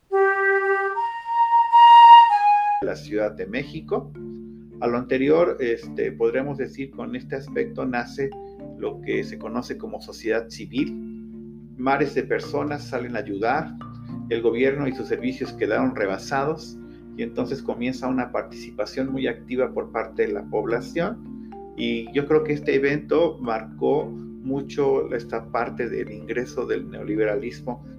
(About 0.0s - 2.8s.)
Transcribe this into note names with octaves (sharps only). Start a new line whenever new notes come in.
G4
G4
A#5
A#5
G#5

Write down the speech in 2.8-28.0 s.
la Ciudad de México. A lo anterior, este, podríamos decir, con este aspecto nace lo que se conoce como sociedad civil. Mares de personas salen a ayudar, el gobierno y sus servicios quedaron rebasados y entonces comienza una participación muy activa por parte de la población. Y yo creo que este evento marcó mucho esta parte del ingreso del neoliberalismo